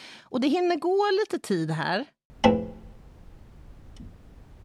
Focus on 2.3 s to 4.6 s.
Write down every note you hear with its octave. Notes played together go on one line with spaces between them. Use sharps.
A#1 A2 C4 B4 A5